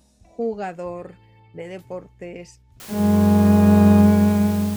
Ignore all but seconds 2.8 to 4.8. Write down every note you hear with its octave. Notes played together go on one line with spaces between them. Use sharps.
F#2 G#3